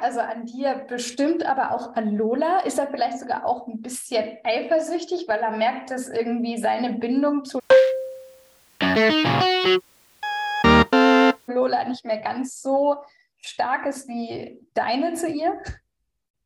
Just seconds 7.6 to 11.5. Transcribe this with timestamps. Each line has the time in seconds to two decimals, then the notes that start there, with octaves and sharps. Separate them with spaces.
7.70 C5
8.82 F#2
8.97 A3
9.10 D#4
9.25 A#2 C#3
9.41 F#4
9.65 F#3
10.23 G#5
10.64 D#2 G3 A#3 A#5 D6 F6
10.93 C4 A4 F5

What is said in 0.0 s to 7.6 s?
also an dir bestimmt, aber auch an Lola? Ist er vielleicht sogar auch ein bisschen eifersüchtig, weil er merkt, dass irgendwie seine Bindung zu